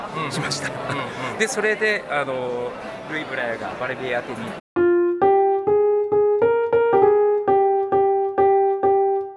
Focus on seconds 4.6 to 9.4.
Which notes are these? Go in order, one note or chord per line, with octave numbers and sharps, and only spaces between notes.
F4
G4
G#4
G#4
A#4
A#4
G4
G#4
G4
G4
G4
G4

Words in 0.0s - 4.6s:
うにしました、でそれであのルイ・ブラヤがバレビエ宛てに